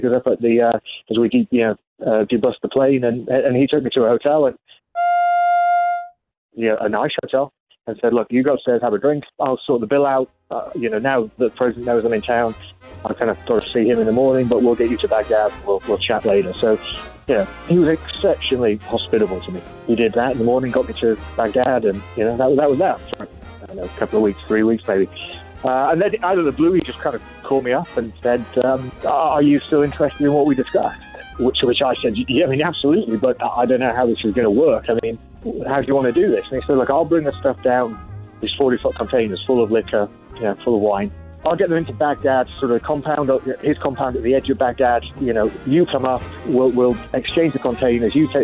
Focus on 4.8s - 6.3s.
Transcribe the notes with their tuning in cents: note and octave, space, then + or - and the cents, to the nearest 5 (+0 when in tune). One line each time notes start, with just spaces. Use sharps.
F5 +10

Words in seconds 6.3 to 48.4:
you know, a nice hotel, and said, look, you go upstairs, have a drink, I'll sort the bill out. Uh, you know, now the president knows I'm in town, I kind of sort of see him in the morning, but we'll get you to Baghdad. We'll we'll chat later. So yeah, he was exceptionally hospitable to me. He did that in the morning, got me to Baghdad, and you know that, that was that for I don't know, a couple of weeks, three weeks maybe. Uh, and then out of the blue, he just kind of called me up and said, um, "Are you still interested in what we discussed?" Which, which I said, "Yeah, I mean, absolutely, but I don't know how this is going to work. I mean, how do you want to do this?" And he said, "Look, I'll bring the stuff down, these forty-foot containers full of liquor, you know, full of wine." I'll get them into Baghdad, sort of compound, his compound at the edge of Baghdad. You know, you come up, we'll, we'll exchange the containers, you take